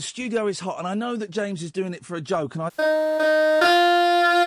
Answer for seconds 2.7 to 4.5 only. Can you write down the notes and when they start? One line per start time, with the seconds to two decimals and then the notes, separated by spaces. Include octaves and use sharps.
2.79 D#4
3.20 D#4
3.61 F4